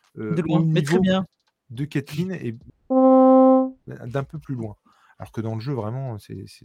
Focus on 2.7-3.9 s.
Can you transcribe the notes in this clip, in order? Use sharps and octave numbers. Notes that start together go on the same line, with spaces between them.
C4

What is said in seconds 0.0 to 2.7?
euh, De loin. au Mais très niveau bien. de Kathleen et